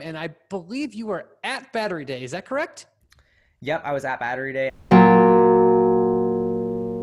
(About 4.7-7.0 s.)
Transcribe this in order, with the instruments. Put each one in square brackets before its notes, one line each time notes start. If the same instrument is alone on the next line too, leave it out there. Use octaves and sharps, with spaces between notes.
[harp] A#2 F#3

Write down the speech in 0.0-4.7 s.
And I believe you were at Battery Day. Is that correct? Yep, I was at Battery Day.